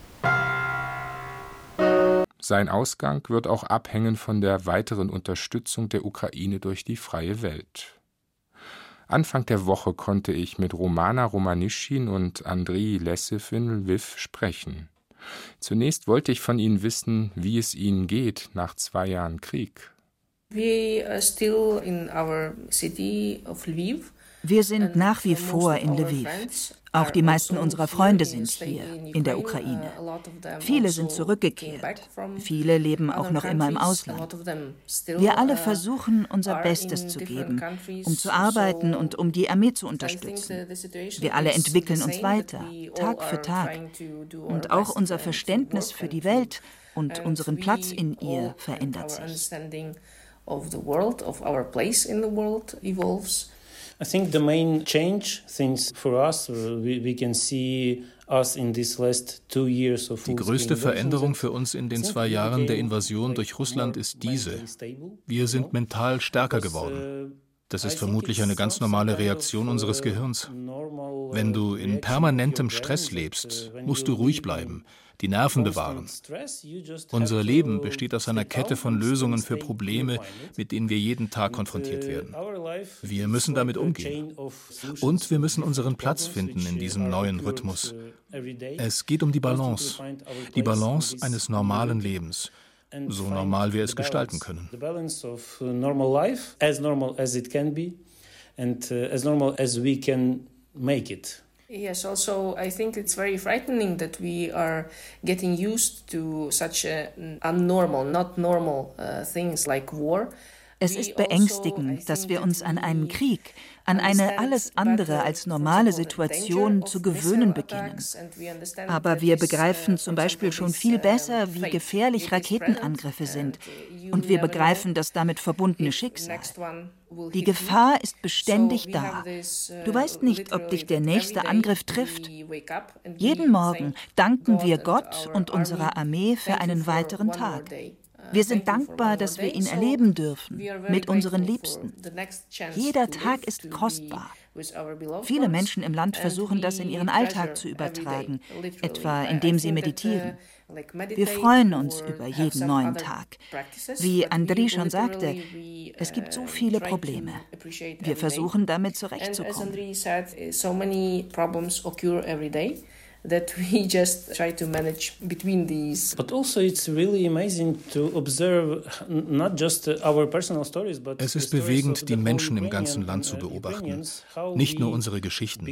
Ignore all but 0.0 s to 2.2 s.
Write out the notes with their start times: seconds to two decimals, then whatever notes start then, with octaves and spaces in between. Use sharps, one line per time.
0.24 C2 F5
1.79 F#3 D#4 F#4 D#5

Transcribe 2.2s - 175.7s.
Sein Ausgang wird auch abhängen von der weiteren Unterstützung der Ukraine durch die freie Welt. Anfang der Woche konnte ich mit Romana Romanischin und Andriy Lessev in Lviv sprechen. Zunächst wollte ich von ihnen wissen, wie es ihnen geht nach zwei Jahren Krieg. We still in our city of Lviv. Wir sind nach wie vor in Lviv. Auch die meisten also unserer Freunde sind hier in der Ukraine. Viele sind also zurückgekehrt. Viele leben auch noch immer im Ausland. Wir alle uh, versuchen, unser Bestes zu geben, um zu arbeiten und um die Armee zu unterstützen. Wir alle entwickeln uns weiter, Tag für Tag. Und auch unser Verständnis für die Welt und unseren Platz in ihr verändert sich I think the main change things for us uh, we, we can see die größte Veränderung für uns in den zwei Jahren der Invasion durch Russland ist diese. Wir sind mental stärker geworden. Das ist vermutlich eine ganz normale Reaktion unseres Gehirns. Wenn du in permanentem Stress lebst, musst du ruhig bleiben, die Nerven bewahren. Unser Leben besteht aus einer Kette von Lösungen für Probleme, mit denen wir jeden Tag konfrontiert werden. Wir müssen damit umgehen. Und wir müssen unseren Platz finden in diesem neuen Rhythmus. Es geht um die Balance, die Balance eines normalen Lebens so normal wir es gestalten können. Yes, also I think it's very frightening that we are getting used to such a unnormal, not normal uh, things like war. Es ist beängstigend, dass wir uns an einen Krieg, an eine alles andere als normale Situation zu gewöhnen beginnen. Aber wir begreifen zum Beispiel schon viel besser, wie gefährlich Raketenangriffe sind. Und wir begreifen das damit verbundene Schicksal. Die Gefahr ist beständig da. Du weißt nicht, ob dich der nächste Angriff trifft. Jeden Morgen danken wir Gott und unserer Armee für einen weiteren Tag. Wir sind dankbar, dass wir ihn erleben dürfen mit unseren Liebsten. Jeder Tag ist kostbar. Viele Menschen im Land versuchen das in ihren Alltag zu übertragen, etwa indem sie meditieren. Wir freuen uns über jeden neuen Tag. Wie André schon sagte, es gibt so viele Probleme. Wir versuchen damit zurechtzukommen that we just try to manage between these. But also it's really amazing to observe not just our personal stories, but Es ist bewegend, die Menschen im ganzen Land zu beobachten, nicht nur unsere Geschichten.